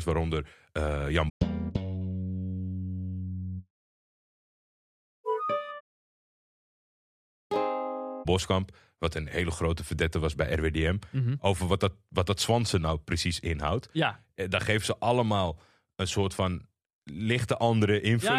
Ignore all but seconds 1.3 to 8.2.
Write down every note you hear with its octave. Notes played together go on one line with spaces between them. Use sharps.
E2 G3 A#3
F#2
A4 B4 B5
D#6
D5
C4 D#4 G#4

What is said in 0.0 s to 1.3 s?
waaronder eh, Jan